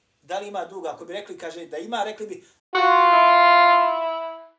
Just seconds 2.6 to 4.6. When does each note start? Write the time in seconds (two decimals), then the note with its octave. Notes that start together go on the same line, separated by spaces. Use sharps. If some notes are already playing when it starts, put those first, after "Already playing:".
2.75 F4 F#4
3.13 E4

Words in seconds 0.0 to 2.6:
da li ima duga. Ako bi rekli, kaže, da ima, rekli bi,